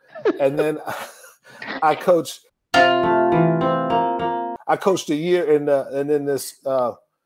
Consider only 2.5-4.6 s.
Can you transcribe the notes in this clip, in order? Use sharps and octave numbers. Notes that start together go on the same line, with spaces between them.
C3 F4
A3
E3
C4
A#3
A#3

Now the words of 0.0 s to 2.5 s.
And then I coached.